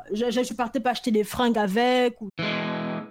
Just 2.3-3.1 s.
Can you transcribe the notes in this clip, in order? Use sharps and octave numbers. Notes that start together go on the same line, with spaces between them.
E3 G#3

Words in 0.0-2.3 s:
Je, je, partais pas acheter des fringues avec. Ou...